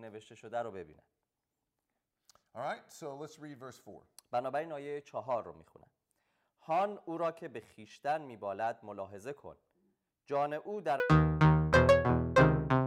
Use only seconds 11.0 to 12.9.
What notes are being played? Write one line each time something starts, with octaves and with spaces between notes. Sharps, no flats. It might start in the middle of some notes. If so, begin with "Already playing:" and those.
Already playing: B4
D#2 D#3
D#2 D#3
E2 B2 C5
C#5
E2 B2
C#2 C3 D#3 C5
C3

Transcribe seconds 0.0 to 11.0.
نوشته شده رو ببینن. All right, so let's read verse 4. بنابراین آیه چهار رو می‌خونن. هان او را که به خیشتن میبالد ملاحظه کن. جان او در